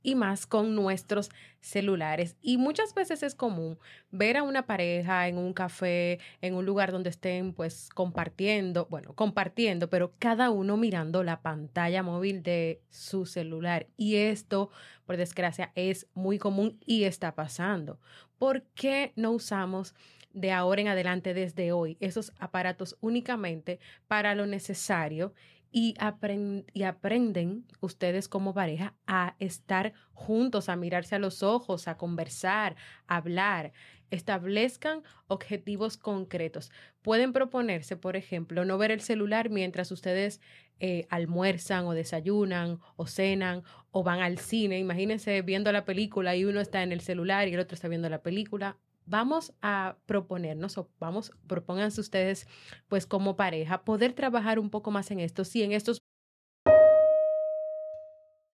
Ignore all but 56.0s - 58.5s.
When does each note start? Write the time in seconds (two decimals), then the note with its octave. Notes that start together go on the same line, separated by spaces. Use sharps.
56.66 D#5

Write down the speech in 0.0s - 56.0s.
y más con nuestros celulares. Y muchas veces es común ver a una pareja en un café, en un lugar donde estén pues compartiendo, bueno, compartiendo, pero cada uno mirando la pantalla móvil de su celular. Y esto, por desgracia, es muy común y está pasando. ¿Por qué no usamos de ahora en adelante, desde hoy, esos aparatos únicamente para lo necesario y, y, aprenden ustedes como pareja a estar juntos, a mirarse a los ojos, a conversar, a hablar. Establezcan objetivos concretos. Pueden proponerse, por ejemplo, no ver el celular mientras ustedes eh, almuerzan o desayunan o cenan o van al cine. Imagínense viendo la película y uno está en el celular y el otro está viendo la película. Vamos a proponernos o vamos, propónganse ustedes, pues como pareja, poder trabajar un poco más en esto. Si en estos